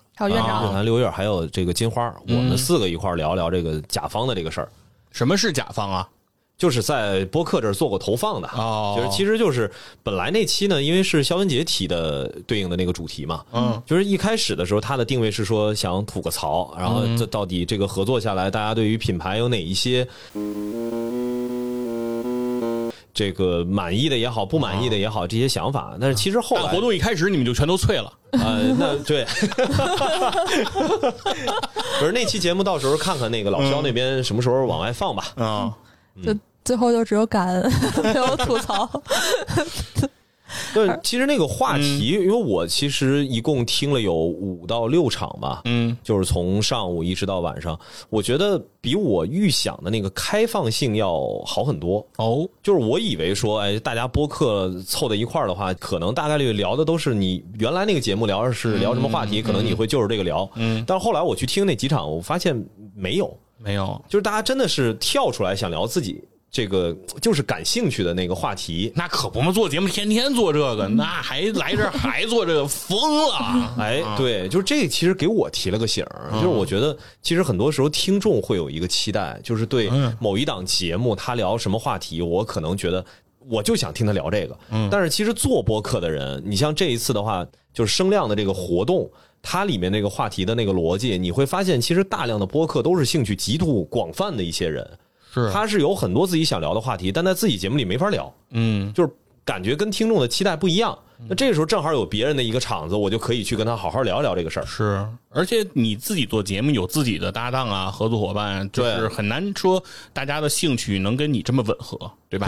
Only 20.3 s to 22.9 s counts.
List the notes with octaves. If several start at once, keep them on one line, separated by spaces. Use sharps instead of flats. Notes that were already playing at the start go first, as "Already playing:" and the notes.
G#2
G#2
A#2
A#2
B2
B2
A#2
B2
A#2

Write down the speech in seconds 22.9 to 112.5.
这个满意的也好，不满意的也好，这些想法，但是其实后来活动一开始你们就全都脆了。呃，那对，不是那期节目，到时候看看那个老肖那边什么时候往外放吧。啊，就最后就只有感恩，没有吐槽。对，其实那个话题，因为我其实一共听了有五到六场吧，嗯，就是从上午一直到晚上，我觉得比我预想的那个开放性要好很多。哦，就是我以为说，哎，大家播客凑在一块儿的话，可能大概率聊的都是你原来那个节目聊的是聊什么话题，可能你会就是这个聊。嗯，但是后来我去听那几场，我发现没有，没有，就是大家真的是跳出来想聊自己这个就是感兴趣的那个话题。那可不嘛，做节目天天做这个，那还来这儿还做这个，疯了！哎，对，就是这其实给我提了个醒儿，就是我觉得其实很多时候听众会有一个期待，就是对某一档节目他聊什么话题，我可能觉得我就想听他聊这个。但是其实做播客的人，你像这一次的话，就是声量的这个活动，它里面那个话题的那个逻辑，你会发现其实大量的播客都是兴趣极度广泛的一些人，是他是有很多自己想聊的话题，但在自己节目里没法聊。嗯，就是感觉跟听众的期待不一样。那这个时候正好有别人的一个场子，我就可以去跟他好好聊一聊这个事儿。是，而且你自己做节目有自己的搭档啊，合作伙伴，就是很难说大家的兴趣能跟你这么吻合，对吧？